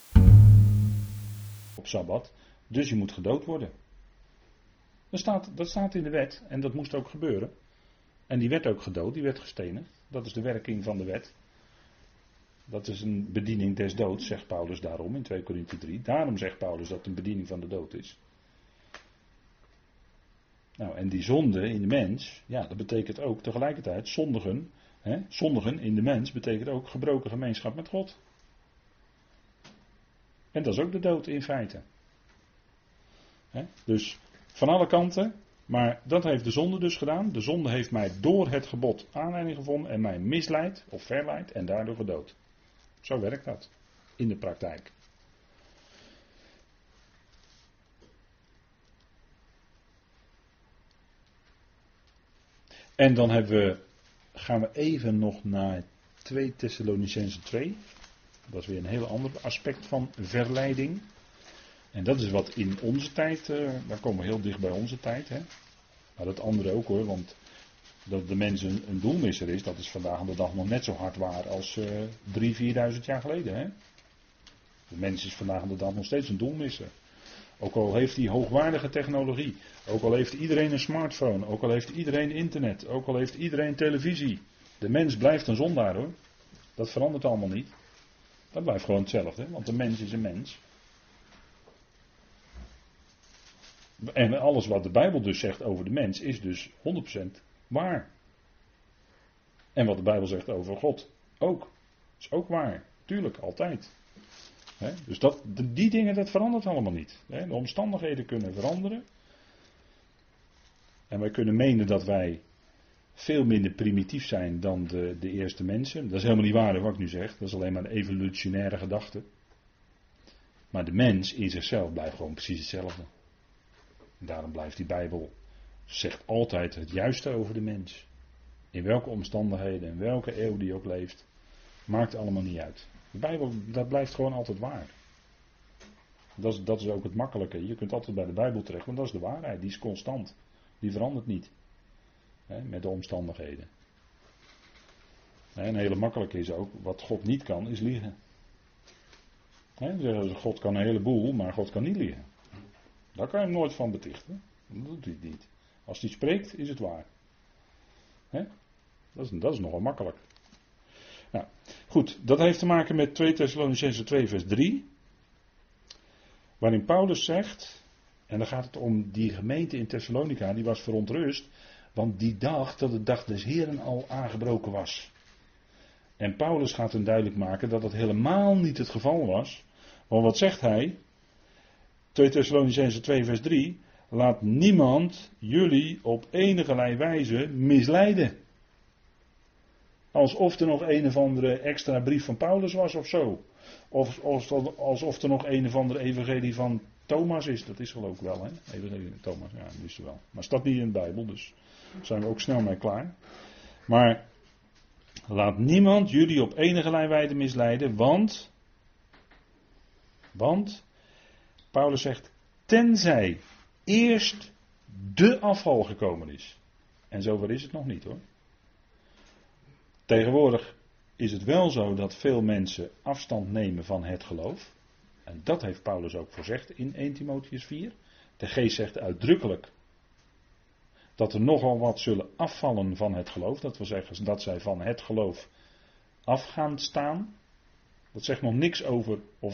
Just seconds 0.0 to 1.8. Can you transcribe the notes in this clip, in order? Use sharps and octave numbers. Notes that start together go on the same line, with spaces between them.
F#2
G#2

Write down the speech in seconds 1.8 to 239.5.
op Sabbat, dus je moet gedood worden. Staat, dat staat in de wet en dat moest ook gebeuren. En die werd ook gedood, die werd gestenigd. Dat is de werking van de wet. Dat is een bediening des doods, zegt Paulus daarom in 2 Korinthe 3. Daarom zegt Paulus dat het een bediening van de dood is. Nou, en die zonde in de mens, ja, dat betekent ook tegelijkertijd zondigen. Hè, zondigen in de mens betekent ook gebroken gemeenschap met God. En dat is ook de dood in feite. Hè, dus van alle kanten maar dat heeft de zonde dus gedaan. De zonde heeft mij door het gebod aanleiding gevonden en mij misleid of verleid en daardoor gedood. Zo werkt dat in de praktijk. En dan hebben we, gaan we even nog naar 2 Thessalonicense 2. Dat is weer een heel ander aspect van verleiding. En dat is wat in onze tijd, daar komen we heel dicht bij onze tijd. Hè. Maar dat andere ook hoor, want dat de mens een, doelmisser is, dat is vandaag aan de dag nog net zo hard waar als uh, drie, vierduizend jaar geleden. Hè. De mens is vandaag aan de dag nog steeds een doelmisser. Ook al heeft hij hoogwaardige technologie, ook al heeft iedereen een smartphone, ook al heeft iedereen internet, ook al heeft iedereen televisie. De mens blijft een zondaar hoor. Dat verandert allemaal niet. Dat blijft gewoon hetzelfde, want de mens is een mens. En alles wat de Bijbel dus zegt over de mens is dus 100% waar. En wat de Bijbel zegt over God ook. Is ook waar. Tuurlijk, altijd. dus dat, die dingen, dat verandert allemaal niet. de omstandigheden kunnen veranderen. En wij kunnen menen dat wij veel minder primitief zijn dan de, de eerste mensen. Dat is helemaal niet waar wat ik nu zeg. Dat is alleen maar een evolutionaire gedachte. Maar de mens in zichzelf blijft gewoon precies hetzelfde. Daarom blijft die Bijbel, zegt altijd het juiste over de mens. In welke omstandigheden, in welke eeuw die ook leeft, maakt allemaal niet uit. De Bijbel, dat blijft gewoon altijd waar. Dat is, dat is ook het makkelijke. Je kunt altijd bij de Bijbel terecht, want dat is de waarheid. Die is constant. Die verandert niet. Met de omstandigheden. En hele makkelijke is ook, wat God niet kan, is liegen. Hè, God kan een heleboel, maar God kan niet liegen. Daar kan je hem nooit van betichten. Dat doet hij niet. Als hij spreekt, is het waar. Dat, is, dat is nogal makkelijk. Nou, goed, dat heeft te maken met 2 Thessalonicense 2 vers 3. Waarin Paulus zegt, en dan gaat het om die gemeente in Thessalonica, die was verontrust, want die dacht dat de dag des Heren al aangebroken was. En Paulus gaat hem duidelijk maken dat dat helemaal niet het geval was. Want wat zegt hij? 2 Thessalonicense 2 vers 3. Laat niemand jullie op enige wijze misleiden. Alsof er nog een of andere extra brief van Paulus was of zo. Of alsof er nog een of andere evangelie van Thomas is. Dat is geloof ik wel, hè? Evangelie van Thomas, ja, dat is er wel. Maar staat niet in de Bijbel, dus zijn we ook snel mee klaar. Maar laat niemand jullie op enige wijze misleiden, want. Want Paulus zegt, tenzij eerst de afval gekomen is. En zover is het nog niet hoor. Tegenwoordig is het wel zo dat veel mensen afstand nemen van het geloof. En dat heeft Paulus ook voorzegd in 1 Timotheus 4. De geest zegt uitdrukkelijk dat er nogal wat zullen afvallen van het geloof. Dat wil zeggen dat zij van het geloof af gaan staan. Dat zegt nog niks over of